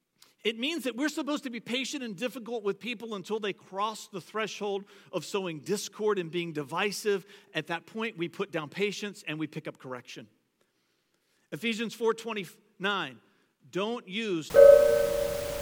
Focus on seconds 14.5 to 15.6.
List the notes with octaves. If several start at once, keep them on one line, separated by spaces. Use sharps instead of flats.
A#4 C#5 D5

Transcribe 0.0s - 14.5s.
It means that we're supposed to be patient and difficult with people until they cross the threshold of sowing discord and being divisive. At that point, we put down patience and we pick up correction. Ephesians 4:29 Don't use